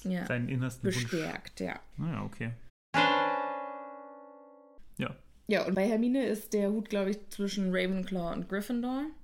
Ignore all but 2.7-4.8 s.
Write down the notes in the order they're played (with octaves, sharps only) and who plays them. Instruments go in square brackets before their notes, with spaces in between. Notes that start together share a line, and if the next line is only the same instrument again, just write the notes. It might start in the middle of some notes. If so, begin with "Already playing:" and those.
[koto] C#4 D4 B4 C5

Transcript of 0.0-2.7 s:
Ja. seinen innersten Wunsch. bestärkt, ja. Naja, okay.